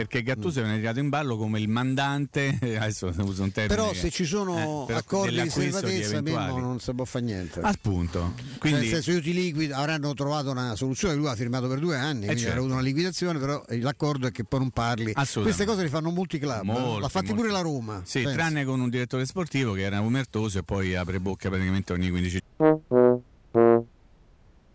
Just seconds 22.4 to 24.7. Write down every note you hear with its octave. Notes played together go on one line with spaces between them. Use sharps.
D#3
B2
A#2